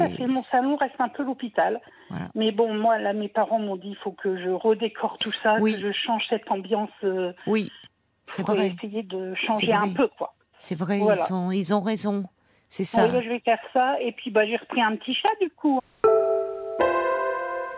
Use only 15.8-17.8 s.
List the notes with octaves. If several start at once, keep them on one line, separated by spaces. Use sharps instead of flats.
G4 A4 E5
F4 B4 C5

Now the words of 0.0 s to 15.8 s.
Tout à fait. Mon salon reste un peu l'hôpital. Mais bon, moi, là, mes parents m'ont dit, il faut que je redécore tout ça, que je change cette ambiance. Euh, oui, c'est vrai. essayer de changer un peu, quoi. C'est vrai, ils, ont, ils ont raison. C'est ça. Oui, je vais faire ça. Et puis, bah, j'ai repris un petit chat, du coup.